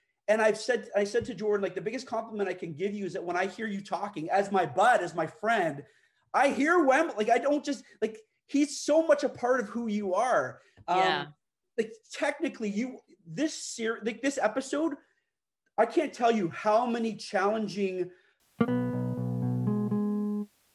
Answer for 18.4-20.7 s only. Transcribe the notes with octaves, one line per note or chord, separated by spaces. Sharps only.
A#3
B1 B3
B1
B1
B2
G#3
G#3